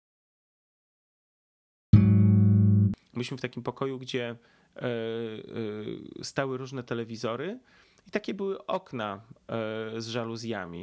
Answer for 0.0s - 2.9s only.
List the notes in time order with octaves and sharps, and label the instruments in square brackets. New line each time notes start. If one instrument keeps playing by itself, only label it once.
[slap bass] G#2 F#3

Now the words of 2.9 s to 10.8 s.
byliśmy w takim pokoju, gdzie e, e, stały różne telewizory i takie były okna e, z żaluzjami.